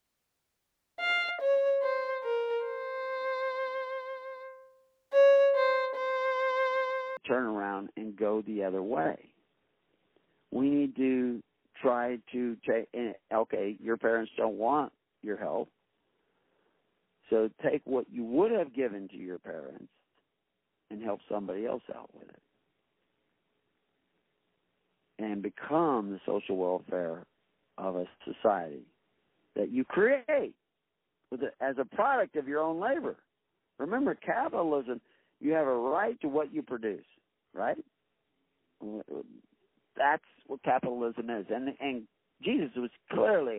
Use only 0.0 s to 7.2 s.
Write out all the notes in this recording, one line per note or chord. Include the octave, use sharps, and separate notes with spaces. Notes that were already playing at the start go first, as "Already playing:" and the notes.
F5
C#5
C5
A#4
C5
C#5
C5
C5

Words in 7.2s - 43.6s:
turn around and go the other way. We need to try to take, okay, your parents don't want your help. So take what you would have given to your parents and help somebody else out with it. And become the social welfare of a society that you create as a product of your own labor. Remember, capitalism, you have a right to what you produce, right? That's what capitalism is. And, and Jesus was clearly